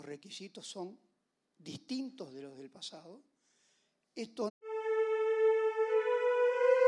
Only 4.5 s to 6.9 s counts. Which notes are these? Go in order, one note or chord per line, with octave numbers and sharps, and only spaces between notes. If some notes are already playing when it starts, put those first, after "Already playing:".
A4
B4
C5